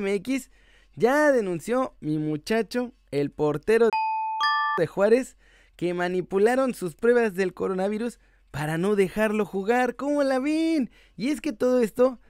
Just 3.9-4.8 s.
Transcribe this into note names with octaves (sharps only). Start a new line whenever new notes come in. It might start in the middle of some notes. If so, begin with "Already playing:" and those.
A5
D6 A6